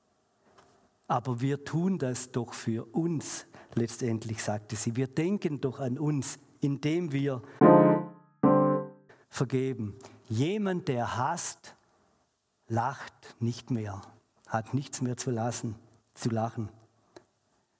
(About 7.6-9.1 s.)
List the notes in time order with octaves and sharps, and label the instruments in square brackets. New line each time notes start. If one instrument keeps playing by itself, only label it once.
[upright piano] D3 F3 G#3 D#4
D3 G3 C4 G4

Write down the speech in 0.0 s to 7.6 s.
Aber wir tun das doch für uns, letztendlich sagte sie. Wir denken doch an uns, indem wir